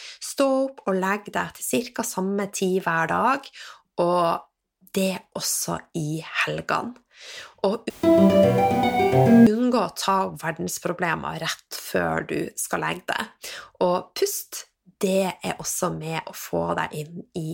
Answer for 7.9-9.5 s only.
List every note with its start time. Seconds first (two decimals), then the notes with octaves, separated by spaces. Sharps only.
8.03 E4
8.18 G3
8.30 D5
8.43 B2
8.58 G5
8.71 B3
8.83 F#5
8.99 G4
9.12 C3
9.26 A#3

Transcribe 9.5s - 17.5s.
unngå å ta opp verdensproblemer rett før du skal legge deg. Og pust det er også med å få deg inn i